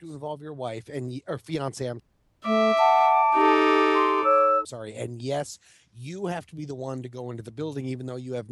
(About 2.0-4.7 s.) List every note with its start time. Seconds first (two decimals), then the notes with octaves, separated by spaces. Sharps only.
2.45 A3 E5 D6
2.79 F#5 A5
3.35 D#4 G4 A4
3.95 C6
4.24 C#5 E6